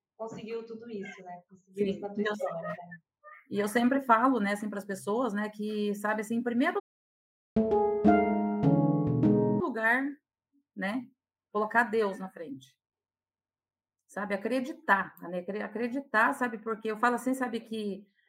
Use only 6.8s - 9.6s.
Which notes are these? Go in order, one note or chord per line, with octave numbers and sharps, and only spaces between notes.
A3
G#4
G#3 A3 D#4 F5
D3 E3 C#4
B2
G#3 D#4